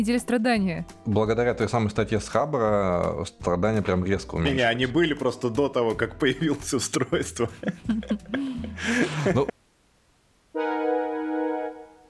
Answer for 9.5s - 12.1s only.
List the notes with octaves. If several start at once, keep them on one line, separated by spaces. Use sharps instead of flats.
D#4 A#4 B4 F#5 G#5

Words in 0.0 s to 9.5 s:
недели страдания? Благодаря той самой статье с Хабра страдания прям резко уменьшились. Не, они были просто до того, как появилось устройство. Ну